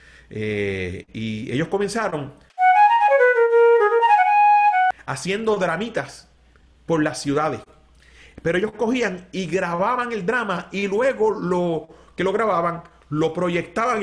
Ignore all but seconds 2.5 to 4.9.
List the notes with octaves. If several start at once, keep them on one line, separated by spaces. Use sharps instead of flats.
F#5
G#5
A#5
G#5
C#5
B4
A#4
A#4
G#4
A#4
A#5
G#5
F#5
G#5
F#5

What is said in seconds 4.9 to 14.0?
haciendo dramitas por las ciudades. Pero ellos cogían y grababan el drama y luego lo que lo grababan lo proyectaban